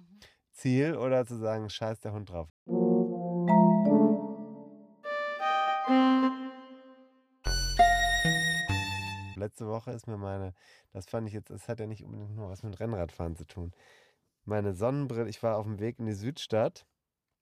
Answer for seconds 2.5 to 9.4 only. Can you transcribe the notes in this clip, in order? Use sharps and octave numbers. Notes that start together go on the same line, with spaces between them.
F3 F#3 A#3
F3
G#3 E5 A#5
C#3 A3 D4 D5
D5
D#5 G5
C4 C6
F1 F#6
F5 A#6
E3
G2 A5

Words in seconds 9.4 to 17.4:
Letzte Woche ist mir meine, das fand ich jetzt, das hat ja nicht unbedingt nur was mit Rennradfahren zu tun. Meine Sonnenbrille, ich war auf dem Weg in die Südstadt,